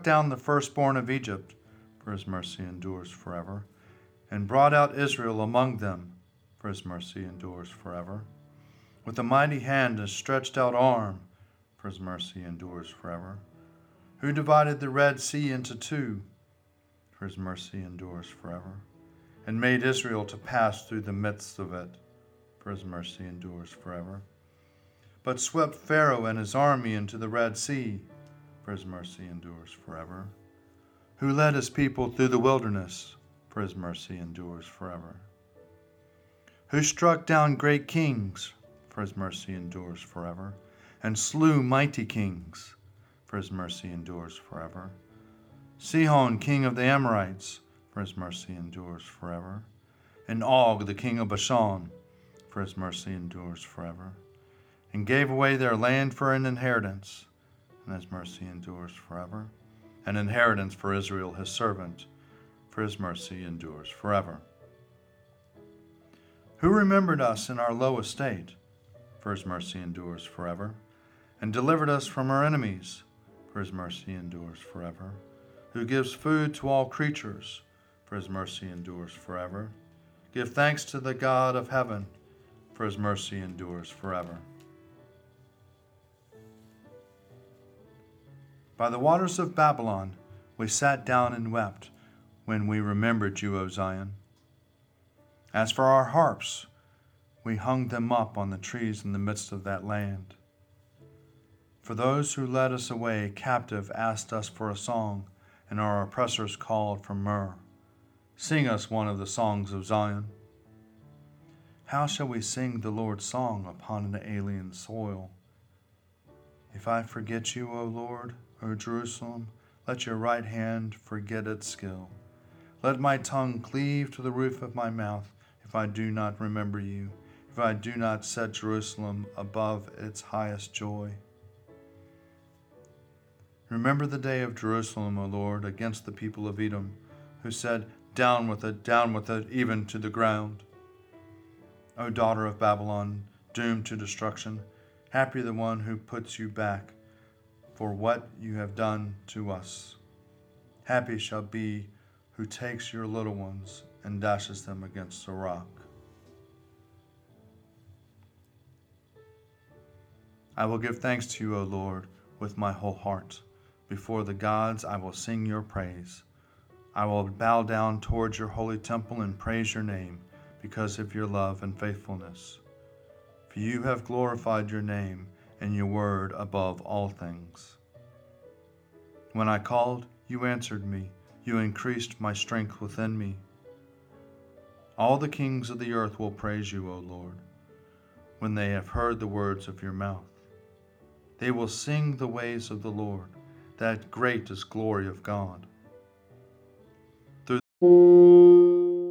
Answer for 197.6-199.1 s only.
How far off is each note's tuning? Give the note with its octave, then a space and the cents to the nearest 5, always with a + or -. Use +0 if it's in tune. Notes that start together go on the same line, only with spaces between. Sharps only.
F3 +15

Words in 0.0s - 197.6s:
down the firstborn of Egypt, for his mercy endures forever, and brought out Israel among them, for his mercy endures forever. With a mighty hand and stretched out arm, for his mercy endures forever. Who divided the Red Sea into two, for his mercy endures forever, and made Israel to pass through the midst of it, for his mercy endures forever. But swept Pharaoh and his army into the Red Sea, for his mercy endures forever. Who led his people through the wilderness, for his mercy endures forever. Who struck down great kings, for his mercy endures forever, and slew mighty kings, for his mercy endures forever. Sihon, king of the Amorites, for his mercy endures forever. And Og, the king of Bashan, for his mercy endures forever. And gave away their land for an inheritance and his mercy endures forever. An inheritance for Israel, his servant, for his mercy endures forever. Who remembered us in our low estate, for his mercy endures forever, and delivered us from our enemies, for his mercy endures forever. Who gives food to all creatures, for his mercy endures forever. Give thanks to the God of heaven, for his mercy endures forever. By the waters of Babylon we sat down and wept when we remembered you, O Zion. As for our harps, we hung them up on the trees in the midst of that land. For those who led us away captive asked us for a song, and our oppressors called for myrrh. Sing us one of the songs of Zion. How shall we sing the Lord's song upon an alien soil? If I forget you, O Lord, O Jerusalem, let your right hand forget its skill. Let my tongue cleave to the roof of my mouth if I do not remember you, if I do not set Jerusalem above its highest joy. Remember the day of Jerusalem, O Lord, against the people of Edom, who said, Down with it, down with it, even to the ground. O daughter of Babylon, doomed to destruction, happy the one who puts you back for what you have done to us. Happy shall be who takes your little ones and dashes them against a rock. I will give thanks to you, O Lord, with my whole heart. Before the gods I will sing your praise. I will bow down towards your holy temple and praise your name because of your love and faithfulness. For you have glorified your name and your word above all things. When I called, you answered me, you increased my strength within me. All the kings of the earth will praise you, O Lord, when they have heard the words of your mouth. They will sing the ways of the Lord, that great is glory of God. Through